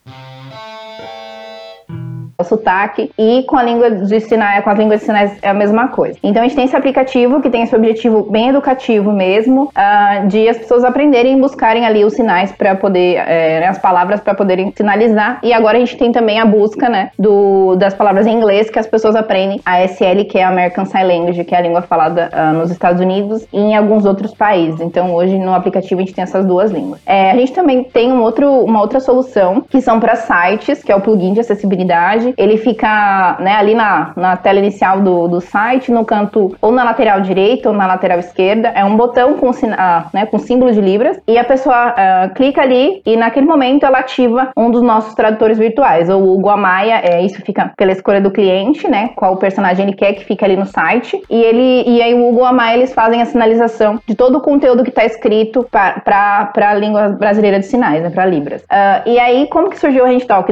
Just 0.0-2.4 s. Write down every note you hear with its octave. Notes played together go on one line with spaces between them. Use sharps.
C3
E5 A5
A#4 C#5 G5
B2 E3